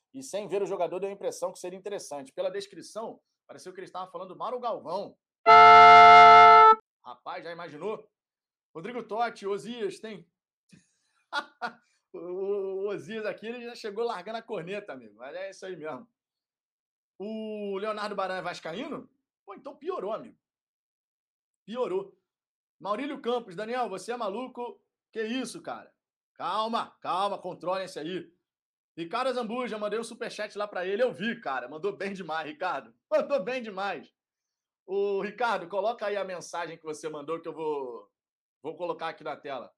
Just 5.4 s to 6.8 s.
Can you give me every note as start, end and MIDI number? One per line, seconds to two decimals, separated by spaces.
5.47 6.71 69
5.47 6.61 77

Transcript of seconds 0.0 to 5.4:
e sem ver o jogador deu a impressão que seria interessante. Pela descrição, Pareceu que ele estava falando do Mauro Galvão.